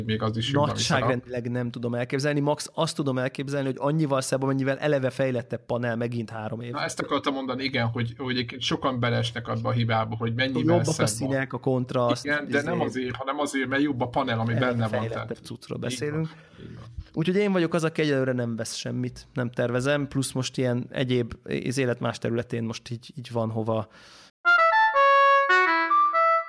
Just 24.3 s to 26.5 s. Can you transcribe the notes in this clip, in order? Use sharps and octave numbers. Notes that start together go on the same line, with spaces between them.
F5
E5
A5
C#5
F#4
E4
D6
E5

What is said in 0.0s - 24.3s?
még az is jobban Nagyságrendileg nem tudom elképzelni. Max azt tudom elképzelni, hogy annyival szebb, amennyivel eleve fejlettebb panel megint három év. Na ezt akartam mondani, igen, hogy, hogy sokan belesnek abba a hibába, hogy mennyivel Jobbak a színek, a kontraszt. Igen, de nem azért, hanem azért, mert jobb a panel, ami benne van. Tehát. cuccról beszélünk. Úgyhogy én vagyok az, aki egyelőre nem vesz semmit, nem tervezem, plusz most ilyen egyéb, az élet más területén most így, így van hova